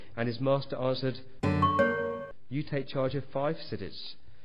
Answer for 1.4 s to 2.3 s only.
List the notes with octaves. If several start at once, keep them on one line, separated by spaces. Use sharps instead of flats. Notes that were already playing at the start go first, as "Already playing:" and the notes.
F#2 D3
C#6
A#3 C#5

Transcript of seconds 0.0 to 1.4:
And his master answered,